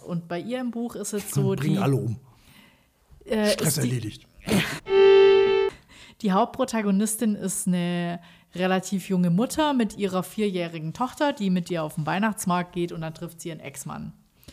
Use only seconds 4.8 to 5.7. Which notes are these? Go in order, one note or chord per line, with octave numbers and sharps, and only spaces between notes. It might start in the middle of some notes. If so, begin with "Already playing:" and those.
G4 A4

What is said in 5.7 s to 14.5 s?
die Hauptprotagonistin ist eine relativ junge Mutter mit ihrer vierjährigen Tochter, die mit ihr auf den Weihnachtsmarkt geht und dann trifft sie ihren Ex-Mann.